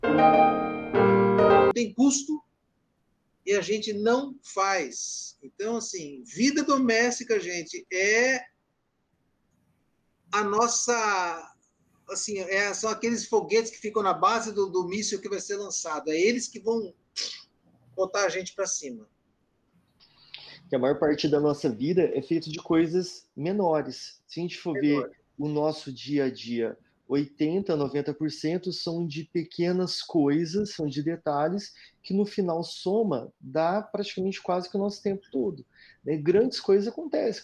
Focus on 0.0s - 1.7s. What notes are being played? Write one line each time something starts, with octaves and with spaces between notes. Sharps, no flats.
D#3 A#3 C5 F5
D#5 G5
D#5 G5
A#2 G3 A#3
A#4 D#5
G4 C5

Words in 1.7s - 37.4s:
tem custo, e a gente não faz. Então, assim, vida doméstica, gente, é a nossa. Assim, é, são aqueles foguetes que ficam na base do, do míssil que vai ser lançado. É eles que vão botar a gente para cima. Que a maior parte da nossa vida é feita de coisas menores. Se a gente for Menor. ver o nosso dia a dia 80, 90% são de pequenas coisas, são de detalhes, que no final soma, dá praticamente quase que o nosso tempo todo. Né? Grandes coisas acontecem,